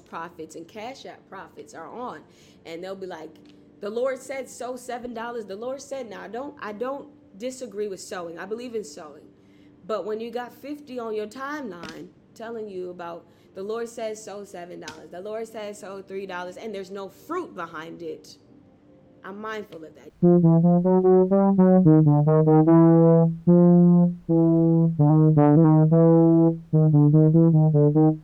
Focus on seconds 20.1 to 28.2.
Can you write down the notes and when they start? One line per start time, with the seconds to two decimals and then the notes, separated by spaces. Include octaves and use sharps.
20.22 F3
20.43 E3
20.63 F3
20.84 F#3
21.03 F#3
21.30 G3
21.58 F#3
21.85 D#3
22.06 D3
22.26 D#3
22.46 D#3
22.66 E3
23.47 F3
24.28 E3
24.99 D3
25.10 D#3
25.36 D3
25.57 E3
25.64 D#3
25.91 E3
26.73 D#3
26.93 D3
27.13 D#3
27.34 E3
27.53 D#3
27.73 D3
27.95 D#3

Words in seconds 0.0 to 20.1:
prophets and cash app prophets are on. And they'll be like the lord said sow seven dollars. The lord said now i don't i don't disagree with sowing. I believe in sowing. But when you got 50 on your timeline telling you about the lord says sow seven dollars. The lord says sow three dollars. And there's no fruit behind it. I'm mindful of that.